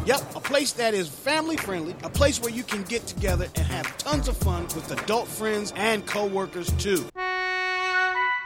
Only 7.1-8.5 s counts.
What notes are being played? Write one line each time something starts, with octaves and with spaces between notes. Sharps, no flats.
F#4
F#5
B5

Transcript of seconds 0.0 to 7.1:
Yep, a place that is family friendly, a place where you can get together and have tons of fun with adult friends and coworkers too.